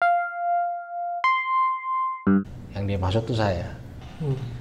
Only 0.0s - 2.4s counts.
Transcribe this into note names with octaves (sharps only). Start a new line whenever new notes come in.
F5
C6
G2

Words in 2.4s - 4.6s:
Yang dia maksud tuh saya. Hmm.